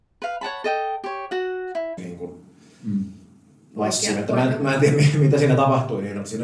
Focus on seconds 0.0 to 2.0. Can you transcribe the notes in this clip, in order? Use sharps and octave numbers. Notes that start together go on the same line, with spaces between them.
B4 F5
C#5 F#5 A5 B5
A4 D#5 G5
G4 C#5
F#4 F#5
E4